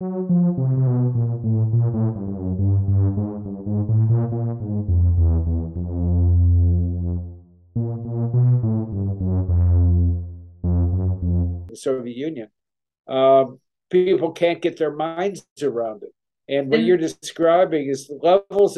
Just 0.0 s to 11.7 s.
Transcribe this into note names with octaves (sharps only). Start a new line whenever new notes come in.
F#3
F3
C3
C3
B2
A#2
A2
A#2
A2
G2
G2
F#2
G2
G2
G#2
G2
G#2
A2
A#2
A#2
G#2
F2
E2
E2
F2
A#2
A#2
B2
A2
G2
F#2
F2
F2
F#2
F2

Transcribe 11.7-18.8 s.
the Soviet Union, um, people can't get their minds around it. And what you're describing is levels